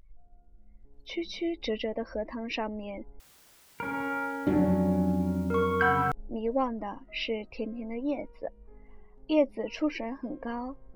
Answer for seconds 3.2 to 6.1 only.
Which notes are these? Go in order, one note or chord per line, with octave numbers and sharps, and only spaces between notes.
C#4 A#4
F2 F#3 D4
A#4 C#6
C#3 F#5 B5 E6 G6